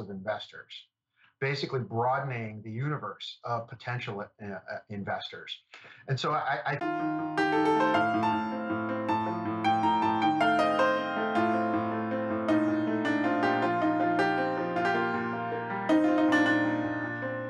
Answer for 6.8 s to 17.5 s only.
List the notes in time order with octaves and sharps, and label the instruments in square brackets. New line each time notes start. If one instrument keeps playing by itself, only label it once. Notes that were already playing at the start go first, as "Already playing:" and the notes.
[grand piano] D#3 F4
D#3
D#3
D#3 G4
D#3 A4
A4
A3 C5
A2 F5
A2
A5
A2
C4
A2
C4
A2 A5
F3
A2
A2 G5
A2 A#5
A2 A5
D#3 G5
A3 F5
C4 D#5
C4 C5
C4
A3
A2 F4
C4
A2
A3
C4
A2
A#2 D#4
A#2
A3
A3 D4
C4 F4
A#2 G4
F3 F4
A#2 D#4
F3 F4
F3 G4
C4
F3
A#2 F4
G4
A#3 F4
A#2
A#3
A#3
G3
C4 D#4
C4 F4
D#4
A#2 D4
A#2 D4
A#2
A#2
A#2
C4